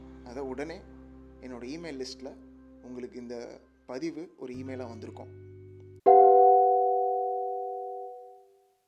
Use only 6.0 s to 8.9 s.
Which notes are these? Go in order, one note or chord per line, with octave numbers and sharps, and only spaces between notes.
G4 B4 F5 F#5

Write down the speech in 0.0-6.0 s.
அதை உடனே என்னோடய இமெயில் லிஸ்ட்டில் உங்களுக்கு இந்த பதிவு ஒரு இமெயிலாக வந்திருக்கும்.